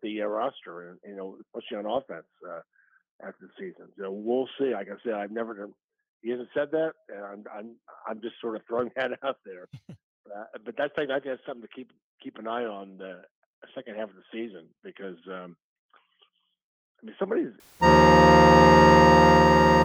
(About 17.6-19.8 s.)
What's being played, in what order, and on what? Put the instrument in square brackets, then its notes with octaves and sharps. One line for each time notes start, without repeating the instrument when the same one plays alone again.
[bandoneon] D#2 F3 A#5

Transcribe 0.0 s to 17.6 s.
the uh, roster, and you know, especially on offense uh, after the season. So we'll see. Like I said, I've never. He hasn't said that, and I'm I'm I'm just sort of throwing that out there. uh, but that's I think that's something to keep keep an eye on the second half of the season because um, I mean somebody's